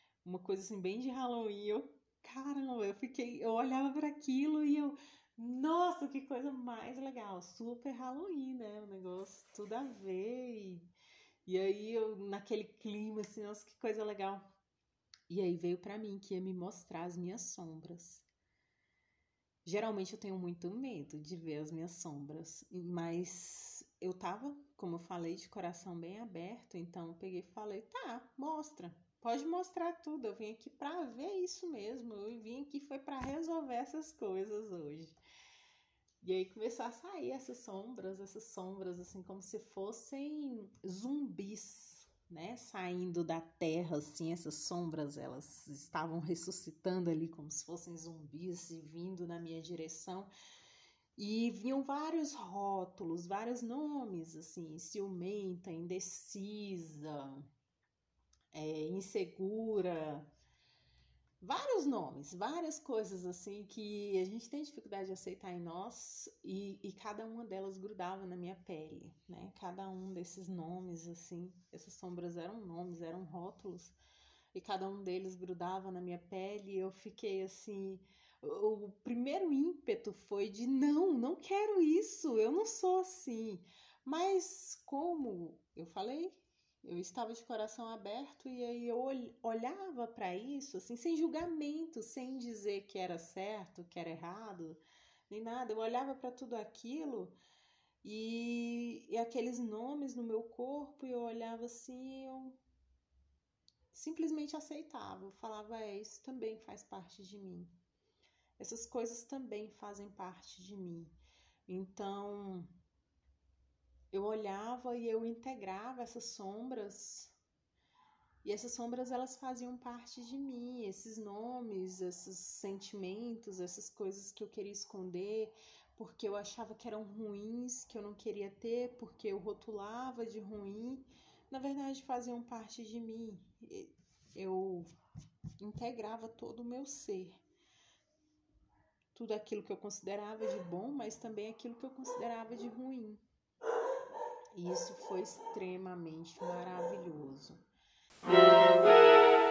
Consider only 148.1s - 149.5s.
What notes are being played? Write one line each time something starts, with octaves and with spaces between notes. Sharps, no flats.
F3 G3 F#4 E5 A#5 C6
E4 G#4 A#4 E5 F#5 A5